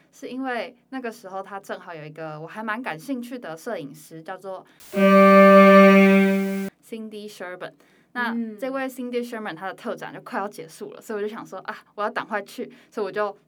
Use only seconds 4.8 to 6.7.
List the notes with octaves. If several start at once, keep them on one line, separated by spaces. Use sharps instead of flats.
G3 D5